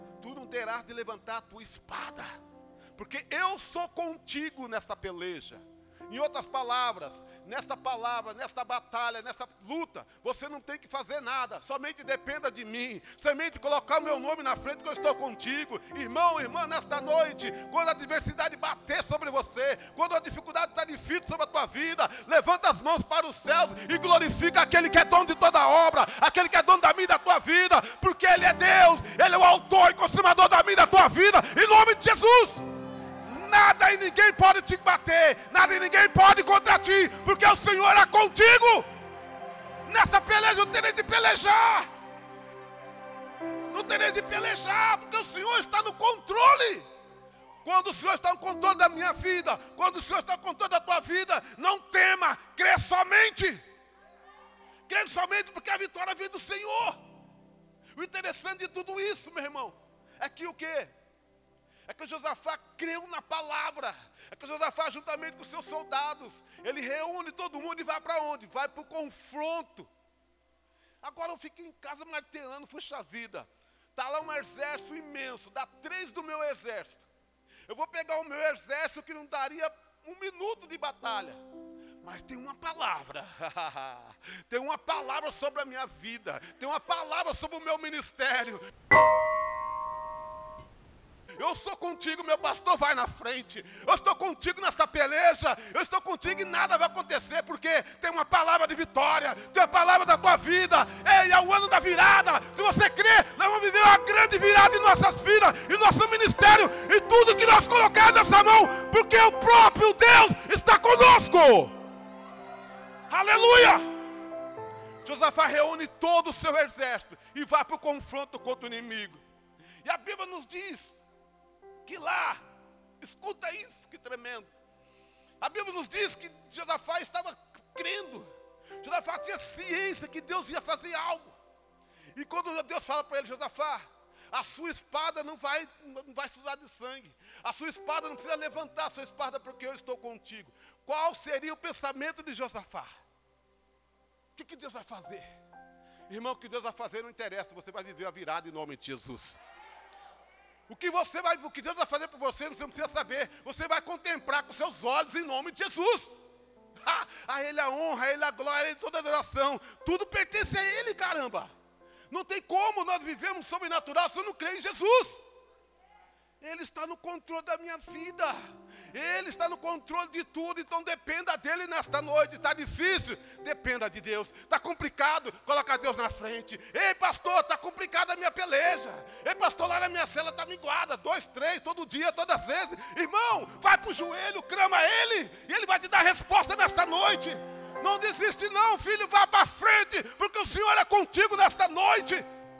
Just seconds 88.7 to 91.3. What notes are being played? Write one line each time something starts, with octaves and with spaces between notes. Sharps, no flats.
D#5 A#5 C6 C#6 B6